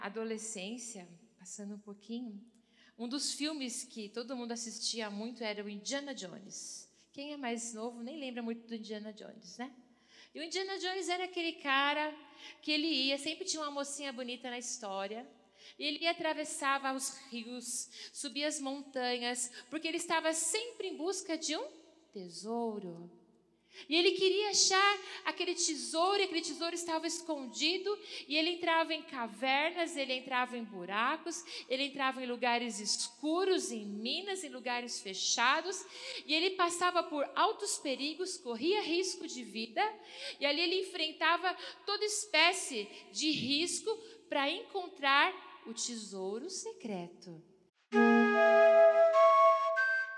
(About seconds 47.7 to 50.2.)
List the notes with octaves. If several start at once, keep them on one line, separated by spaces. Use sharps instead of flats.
A#3 G#4
E5
C#6
G6